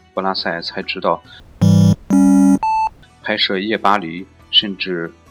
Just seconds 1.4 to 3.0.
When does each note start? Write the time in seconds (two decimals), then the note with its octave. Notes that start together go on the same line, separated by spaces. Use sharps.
1.62 G#2 E3 G3
2.10 G3 C#4
2.63 A5